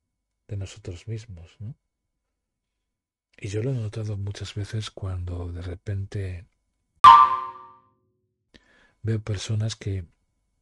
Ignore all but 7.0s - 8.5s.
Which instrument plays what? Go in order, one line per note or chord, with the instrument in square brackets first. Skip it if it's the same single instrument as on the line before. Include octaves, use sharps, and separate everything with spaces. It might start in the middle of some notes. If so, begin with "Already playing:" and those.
[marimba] A#5 C6 D6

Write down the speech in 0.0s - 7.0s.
de nosotros mismos. ¿no? Y yo lo he notado muchas veces cuando de repente